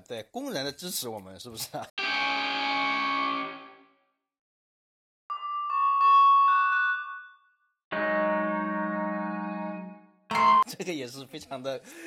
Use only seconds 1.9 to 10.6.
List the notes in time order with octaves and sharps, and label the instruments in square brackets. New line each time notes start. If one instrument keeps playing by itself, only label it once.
[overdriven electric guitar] C#4 G4
[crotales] D6
C#6
C#6
F#6
F#6
[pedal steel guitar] F#3 G#3 D#4
[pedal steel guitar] A3 [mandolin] A#5 C6